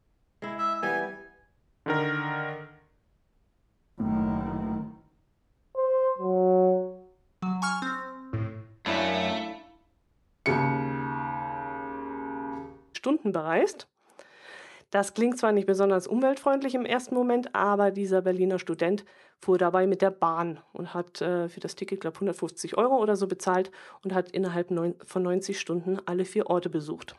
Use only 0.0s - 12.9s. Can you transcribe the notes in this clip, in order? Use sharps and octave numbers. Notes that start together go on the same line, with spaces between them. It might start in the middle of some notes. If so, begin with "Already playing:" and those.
G#3 E4
E5
E3 G3 B3 G#5
D3 D#3 A#4
F#1 A2 D#3
C5
F#3
F#3
G#5 C#6 F6
C4
A2
F#2 A3 D4 E4 F5
D#2 C#3 C#7